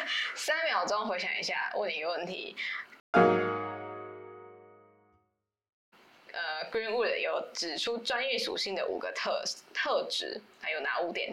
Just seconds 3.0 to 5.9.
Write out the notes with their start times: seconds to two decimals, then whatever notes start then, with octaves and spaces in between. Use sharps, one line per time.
3.14 G#2 F#3 A#3 G#4 F5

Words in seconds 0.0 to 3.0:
三秒钟回想一下，问你一个问题。